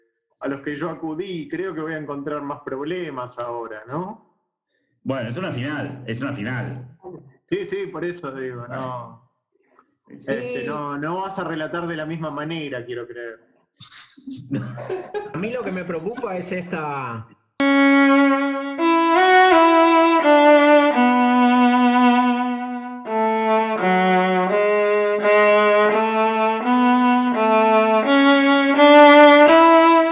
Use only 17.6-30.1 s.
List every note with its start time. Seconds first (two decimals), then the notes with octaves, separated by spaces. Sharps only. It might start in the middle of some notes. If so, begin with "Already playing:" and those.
Already playing: C#4
18.80 E4
19.16 F#4
19.52 E4
20.23 D4
20.94 B3
23.07 A3
23.79 F#3
24.50 G#3
25.21 G#3
25.92 A3
26.63 B3
27.35 A3
28.06 C#4
28.77 D4
29.49 E4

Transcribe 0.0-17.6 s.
a los que yo acudí. Creo que voy a encontrar más problemas ahora, ¿no? Bueno, es una final, es una final. Sí, sí, por eso digo, no. Este, no, no vas a relatar de la misma manera, quiero creer. A mí lo que me preocupa es esta